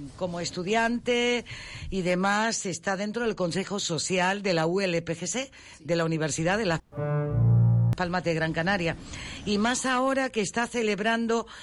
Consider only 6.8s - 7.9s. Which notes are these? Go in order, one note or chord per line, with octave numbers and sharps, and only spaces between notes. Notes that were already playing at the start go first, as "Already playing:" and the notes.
D3
A#1